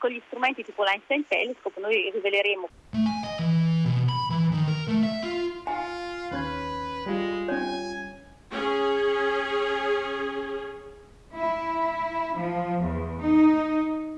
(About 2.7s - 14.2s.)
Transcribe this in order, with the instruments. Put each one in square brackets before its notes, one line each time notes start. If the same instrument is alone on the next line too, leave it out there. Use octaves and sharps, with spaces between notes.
[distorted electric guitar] A3
G#5
D#5
E3
B2
B5
E3
D#3
A#4
A3
E5
F4
[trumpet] F4 [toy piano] G#5
[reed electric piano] D#2 C#4 G#6 [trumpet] B4
[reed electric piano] G3 F4 [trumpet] G#3
[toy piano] C#4 C#5 [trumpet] G#5
[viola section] C#4 G#4
[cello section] E4
F3
E2
D#4